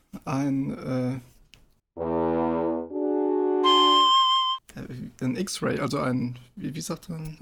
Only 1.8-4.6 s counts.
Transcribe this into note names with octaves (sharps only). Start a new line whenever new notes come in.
E2
D4 F#4 G#4
C6